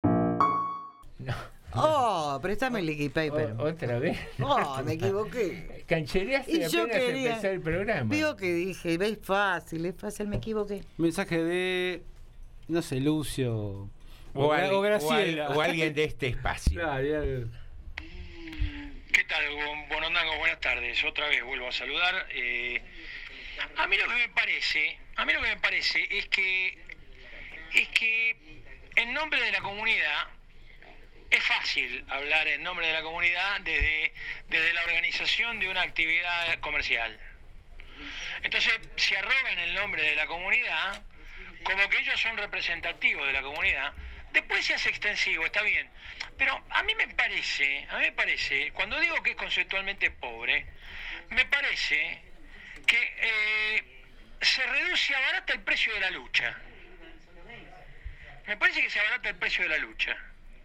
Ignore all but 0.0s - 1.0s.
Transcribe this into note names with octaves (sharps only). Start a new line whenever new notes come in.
A#1
C#6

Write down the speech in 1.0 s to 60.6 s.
No. Oh, préstame el liquid paper. O- ¿Otra vez? Oh, me equivoqué. Canchereaste Y yo apenas quería. empezar el programa. Vio que dije, es fácil, es fácil, me equivoqué. Mensaje de, no sé, Lucio. O, al- o Graciela. al- o alguien de este espacio. Claro, ¿Qué tal, Bon- Bonondangos? Buenas tardes. Otra vez vuelvo a saludar. Eh, a mí lo que me parece, a mí lo que me parece es que es que en nombre de la comunidad es fácil hablar en nombre de la comunidad desde, desde la organización de una actividad comercial. Entonces, si arrogan el nombre de la comunidad, como que ellos son representativos de la comunidad, después se hace extensivo, está bien. Pero a mí me parece, a mí me parece, cuando digo que es conceptualmente pobre, me parece que eh, se reduce, abarata el precio de la lucha. Me parece que se abarata el precio de la lucha.